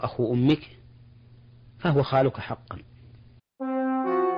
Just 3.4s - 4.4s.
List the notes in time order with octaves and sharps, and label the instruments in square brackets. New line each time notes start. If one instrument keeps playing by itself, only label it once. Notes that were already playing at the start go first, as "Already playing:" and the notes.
[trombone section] C4
F3 F#4